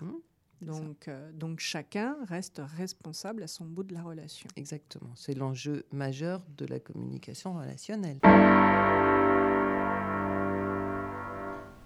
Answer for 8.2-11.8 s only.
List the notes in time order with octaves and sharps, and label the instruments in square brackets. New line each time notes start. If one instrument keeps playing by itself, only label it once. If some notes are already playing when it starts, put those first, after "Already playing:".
[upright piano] G1 G2 G3 E4 A4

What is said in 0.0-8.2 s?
Hmm. donc, euh, donc chacun reste responsable à son bout de la relation. Exactement. C'est l'enjeu majeur de la communication relationnelle.